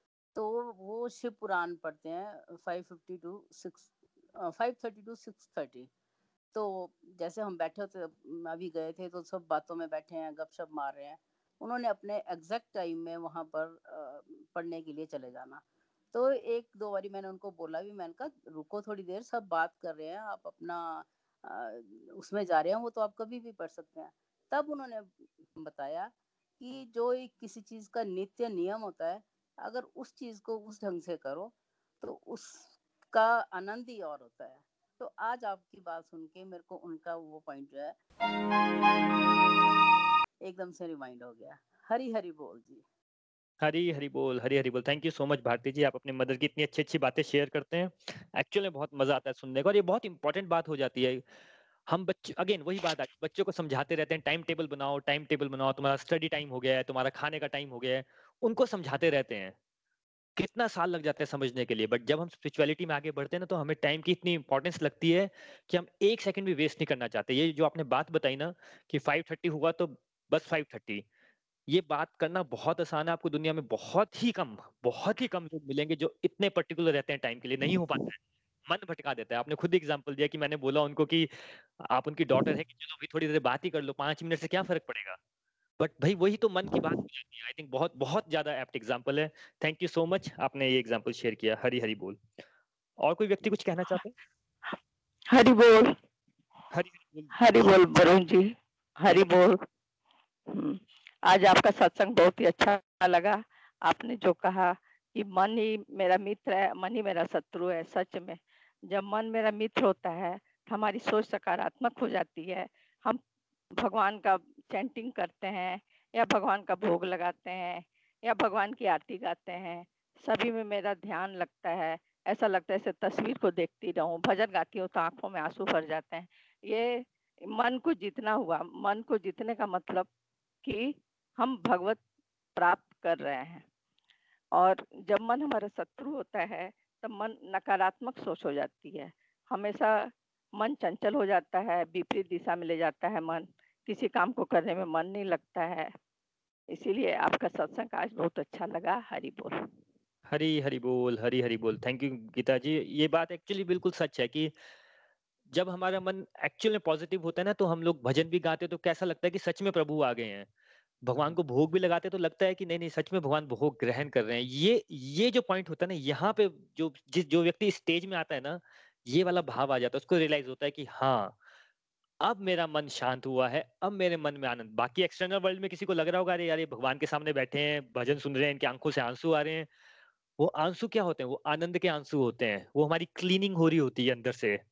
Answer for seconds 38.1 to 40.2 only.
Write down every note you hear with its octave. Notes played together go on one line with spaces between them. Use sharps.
F3 G#3 D#4 F5 A#5
G#5 C6
G#5 C6
A#5 D#6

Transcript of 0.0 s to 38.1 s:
तो वो शिव पुराण पढ़ते हैं five fifty to six five thirty to six thirty तो जैसे हम बैठे थे, अभी गए थे तो सब बातों में बैठे हैं, गपशप मार रहे हैं। उन्होंने अपने एग्जैक्ट टाइम में वहाँ पर पढ़ने के लिए चले जाना। तो एक दो बारी मैंने उनको बोला भी, मैंने कहा, रुको थोड़ी देर, सब बात कर रहे हैं, आप अपना उसमें जा रहे हैं, वो तो आप कभी भी पढ़ सकते हैं। तब उन्होंने बताया कि जो एक किसी चीज़ का नित्य नियम होता है, अगर उस चीज़ को उस ढंग से करो तो उसका आनंद ही और होता है। तो आज आपकी बात सुन के मेरे को उनका वो पॉइंट जो है,